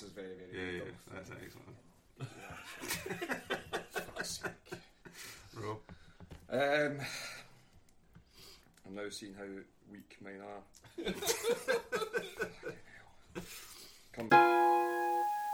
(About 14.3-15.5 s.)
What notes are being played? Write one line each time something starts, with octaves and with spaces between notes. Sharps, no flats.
F4 B4 G#5